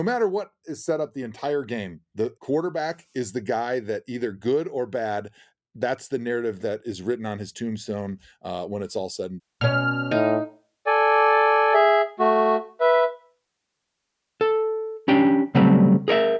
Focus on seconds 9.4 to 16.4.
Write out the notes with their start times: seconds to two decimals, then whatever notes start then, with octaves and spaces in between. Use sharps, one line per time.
9.61 B2 C#4 F6
10.11 A2 D#4
10.87 A4 D5 G#5
11.74 G#4 E5
12.19 A3 F#4
12.80 B4 E5
14.41 A4
15.08 C#4 D4 G4 G5
15.55 C#3 F#3 G3 A3 C4
16.08 G#4 A#4 C#5 E5